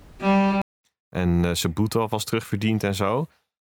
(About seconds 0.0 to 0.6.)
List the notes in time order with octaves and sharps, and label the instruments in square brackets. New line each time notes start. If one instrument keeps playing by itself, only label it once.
[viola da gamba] G3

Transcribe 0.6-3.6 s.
En uh, zijn boete alvast terugverdient en zo.